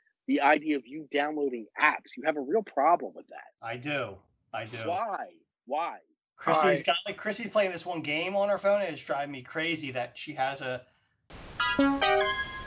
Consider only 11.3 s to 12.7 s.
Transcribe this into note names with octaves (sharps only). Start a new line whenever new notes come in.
B5 D#6 F6 G#6
C#4
G4 D#5 F#5 G5
C6 G#6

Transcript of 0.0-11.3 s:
the idea of you downloading apps. You have a real problem with that. I do. I do. Why? Why? Chrissy's I- got like Chrissy's playing this one game on her phone, and it's driving me crazy that she has a